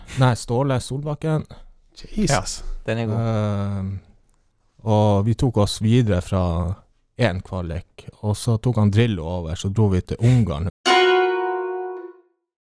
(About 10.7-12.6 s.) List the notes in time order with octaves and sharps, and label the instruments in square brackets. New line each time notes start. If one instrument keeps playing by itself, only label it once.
[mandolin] F4 F#4 A#4 B4